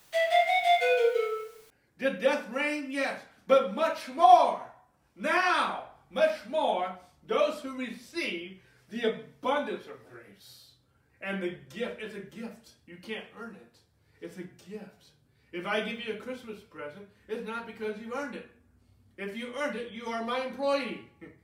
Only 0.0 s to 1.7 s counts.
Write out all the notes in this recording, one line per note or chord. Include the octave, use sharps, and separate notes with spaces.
E5
F5
F#5
F5
B4
A#4
A4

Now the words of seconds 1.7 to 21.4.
Did death reign? Yes. But much more. Now, much more, those who receive the abundance of grace and the gift. It's a gift. You can't earn it. It's a gift. If I give you a Christmas present, it's not because you earned it. If you earned it, you are my employee.